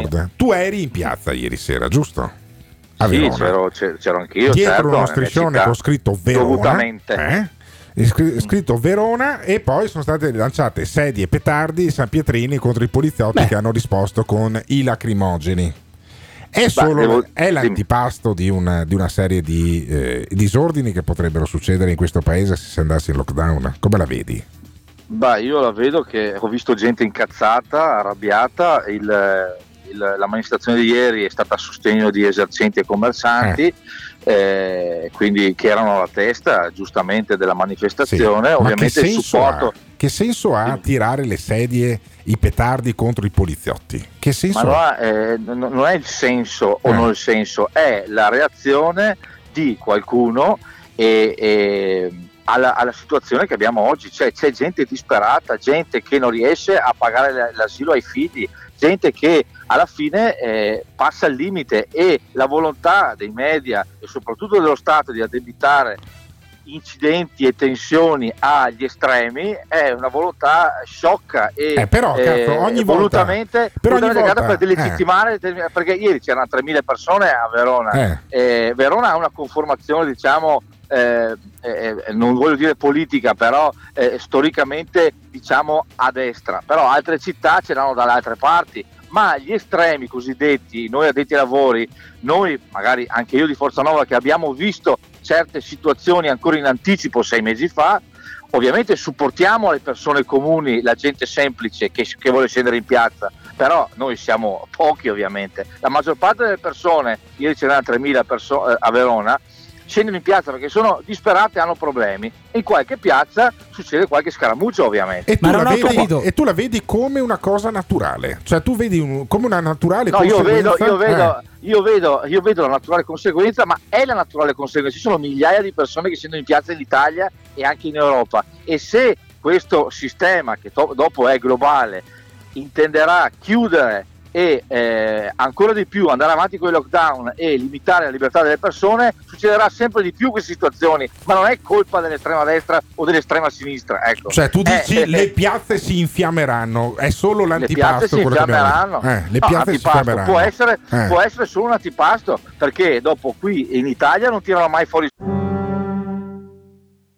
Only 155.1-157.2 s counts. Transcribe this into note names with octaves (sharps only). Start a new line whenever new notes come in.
F#2 C#3 G3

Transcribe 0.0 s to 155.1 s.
Nord. Tu eri in piazza ieri sera, giusto? A Sì, c'ero, c'ero- anch'io, Dietro certo, uno striscione con scritto Verona. Eh? Scri- scritto Verona e poi sono state lanciate sedie e petardi San Pietrini contro i poliziotti che hanno risposto con i lacrimogeni. È, solo, devo- è l'antipasto di una, di una serie di eh, disordini che potrebbero succedere in questo paese se si andasse in lockdown. Come la vedi? Beh, io la vedo che ho visto gente incazzata, arrabbiata, il- il- la manifestazione di ieri è stata a sostegno di esercenti e commercianti, eh, quindi che erano alla testa giustamente della manifestazione, Ma che ovviamente il senso, supporto... ha? che senso ha tirare le sedie, i petardi contro i poliziotti? Che senso Ma non, ha? ha, eh, non- è il senso o Eh. non il senso, è la reazione di qualcuno e, e alla, alla situazione che abbiamo oggi. Cioè, c'è gente disperata, gente che non riesce a pagare l'asilo ai figli, gente che alla fine eh, passa il limite e la volontà dei media e soprattutto dello Stato di addebitare incidenti e tensioni agli estremi è una volontà sciocca e Eh, però, cazzo, ogni volta- volutamente, però ogni volutamente creata volta- per delegittimare determin- perché ieri c'erano 3.000 persone a Verona. Eh. Eh, Verona ha una conformazione diciamo eh, eh, eh, non voglio dire politica però eh, storicamente diciamo a destra però altre città ce l'hanno dalle altre parti ma gli estremi cosiddetti, noi addetti ai lavori, noi magari anche io di Forza Nova che abbiamo visto certe situazioni ancora in anticipo sei mesi fa, ovviamente supportiamo le persone comuni, la gente semplice che, che vuole scendere in piazza, però noi siamo pochi ovviamente, la maggior parte delle persone, ieri c'erano 3.000 perso- eh, a Verona, scendono in piazza perché sono disperate e hanno problemi. In qualche piazza succede qualche scaramuccio ovviamente. E tu, la vedi, e tu la vedi come una cosa naturale, cioè tu vedi un- come una naturale No, io vedo, conseguenza- io, vedo, Eh. io, vedo, io vedo la naturale conseguenza, ma è la naturale conseguenza. Ci sono migliaia di persone che scendono in piazza in Italia e anche in Europa. E se questo sistema, che to- dopo è globale, intenderà chiudere e eh, ancora di più andare avanti con i lockdown e limitare la libertà delle persone, succederà sempre di più queste situazioni, ma non è colpa dell'estrema destra o dell'estrema sinistra. Ecco. Cioè tu Eh, dici eh, le piazze si infiammeranno, è solo le piazze l'antipasto si infiammeranno. Eh, le No, piazze si antipasto infiammeranno. può essere, Eh. può essere solo un antipasto perché dopo qui in Italia non tirano mai fuori i